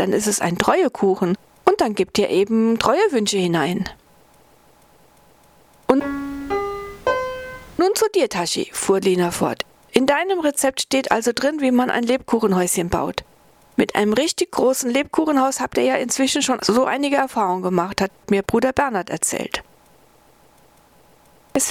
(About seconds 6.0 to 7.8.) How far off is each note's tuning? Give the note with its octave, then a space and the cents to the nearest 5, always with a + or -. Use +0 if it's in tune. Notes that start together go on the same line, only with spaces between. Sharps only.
C#4 +15
G4 +45
C5 -35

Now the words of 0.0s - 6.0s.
dann ist es ein Treuekuchen und dann gibt ihr eben Treuewünsche hinein. Und